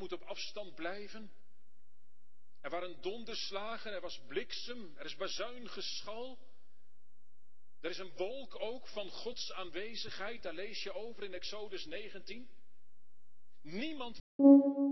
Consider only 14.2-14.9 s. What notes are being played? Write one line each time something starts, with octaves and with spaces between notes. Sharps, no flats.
C#4